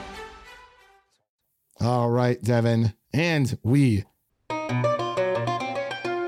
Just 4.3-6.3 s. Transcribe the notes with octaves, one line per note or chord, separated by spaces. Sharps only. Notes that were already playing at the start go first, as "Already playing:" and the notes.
D#4
B2
D5
F4
F#3
A#2
F4
C4
C#4
G5
F4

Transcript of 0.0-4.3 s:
All right, Devin. And we